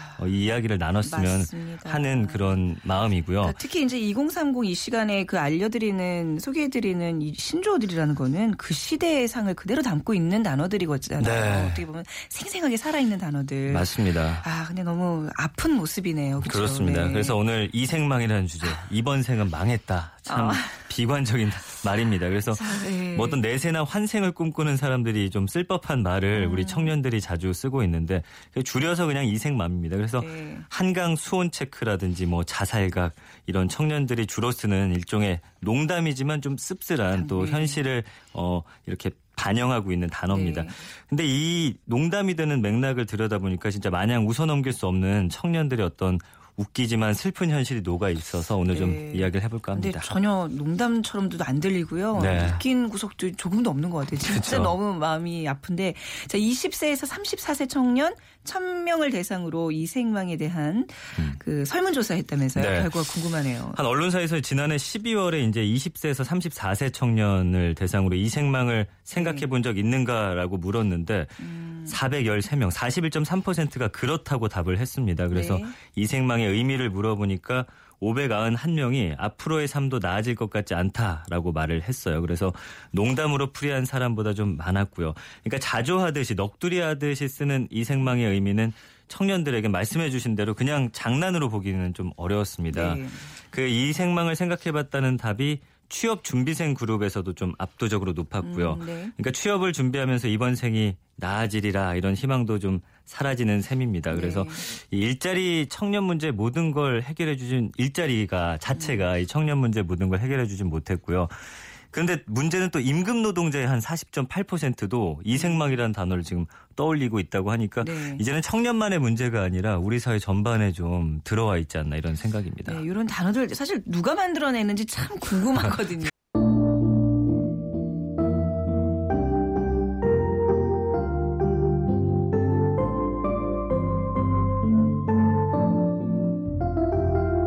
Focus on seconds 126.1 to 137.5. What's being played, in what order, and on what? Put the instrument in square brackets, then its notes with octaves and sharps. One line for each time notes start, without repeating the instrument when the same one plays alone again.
[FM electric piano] A#1 A#2 A3 D4 E4 D5
A#1 A#2 A3 E4
E2 E3 A#3 E4
E2 E3 A#3 E4
F2 E3 A#3 E4 E5
F2 E3 A#3
C2 C3 G3 D4 G4 G5
C2 C3 G3 D4 G4 G5
F2 C3 G3 A#3 F4 A#4 A#5
F2 C3 G3 A#3 F4 G4 G5
D2 D3 G3 F4 F5
D2 D3 G3 G4 G5
G2 D3 G3 C4 F4
G2 D3 G3 C4 F4 A4 A5
A1 A2 G3 D4 F4 C5 C6
A1 A2 G3 D4 F4 D5 D6
G1 G2 E3 G3 C4 C5 C6
G1 G2 E3 G3 C4 C5 C6
G2 D3 A3
G2 D3 A3 A4 A5
A2 F3 C4 D4 D5
A2 F3 C4
G1 F2 C3
F4 F5
E4 E5
G1 F2 C3 G4 G5
F4 F5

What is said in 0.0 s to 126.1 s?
어, 이 이야기를 나눴으면 아, 맞습니다. 하는 그런 마음이고요. 그러니까 특히 이제 2030 이 시간에 그 알려드리는 소개해드리는 이 신조어들이라는 거는 그 시대의 상을 그대로 담고 있는 단어들이거든요. 네. 어떻게 보면 생생하게 살아있는 단어들. 맞습니다. 아 근데 너무 아픈 모습이네요. 그렇죠? 그렇습니다. 네. 그래서 오늘 이 생망이라는 주제 이번 생은 망했다. 참 아. 비관적인 말입니다. 그래서 자, 네. 뭐 어떤 내세나 환생을 꿈꾸는 사람들이 좀 쓸법한 말을 음. 우리 청년들이 자주 쓰고 있는데 줄여서 그냥 이생맘입니다. 그래서 네. 한강 수온 체크라든지 뭐 자살각 이런 청년들이 주로 쓰는 일종의 농담이지만 좀 씁쓸한 또 네. 현실을 어 이렇게 반영하고 있는 단어입니다. 네. 근데 이 농담이 되는 맥락을 들여다보니까 진짜 마냥 웃어넘길 수 없는 청년들의 어떤 웃기지만 슬픈 현실이 녹아 있어서 오늘 네. 좀 이야기를 해볼까 합니다. 전혀 농담처럼도 안 들리고요. 네. 웃긴 구석도 조금도 없는 것 같아요. 진짜 그쵸. 너무 마음이 아픈데 자 20세에서 34세 청년 1000명을 대상으로 이 생망에 대한 그 설문조사 했다면서요. 네. 결과가 궁금하네요. 한 언론사에서 지난해 12월에 이제 20세에서 34세 청년을 대상으로 이 생망을 생각해 본 적 있는가라고 물었는데 음. 413명, 41.3%가 그렇다고 답을 했습니다. 그래서 네. 이생망의 의미를 물어보니까 591명이 앞으로의 삶도 나아질 것 같지 않다라고 말을 했어요. 그래서 농담으로 풀이한 사람보다 좀 많았고요. 그러니까 자조하듯이 넋두리 하듯이 쓰는 이 생망의 의미는 청년들에게 말씀해 주신 대로 그냥 장난으로 보기는 좀 어려웠습니다. 네. 그 이 생망을 생각해 봤다는 답이 취업 준비생 그룹에서도 좀 압도적으로 높았고요. 음, 네. 그러니까 취업을 준비하면서 이번 생이 나아지리라 이런 희망도 좀 사라지는 셈입니다. 그래서 네. 이 일자리 청년 문제 모든 걸 해결해 주진 일자리가 자체가 이 청년 문제 모든 걸 해결해 주진 못했고요. 그런데 문제는 또 임금 노동자의 한 40.8%도 이생망이라는 단어를 지금 떠올리고 있다고 하니까 네. 이제는 청년만의 문제가 아니라 우리 사회 전반에 좀 들어와 있지 않나 이런 생각입니다. 네, 이런 단어들 사실 누가 만들어냈는지 참 궁금하거든요.